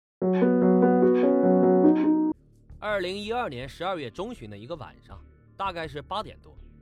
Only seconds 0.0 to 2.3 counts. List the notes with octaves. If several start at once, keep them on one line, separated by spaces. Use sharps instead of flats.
F#3
B3
F#3
B3
F#4
C#4
F#3
F#3
D#4
D#4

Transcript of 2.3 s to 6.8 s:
二零一二年十二月中旬的一个晚上，大概是八点多，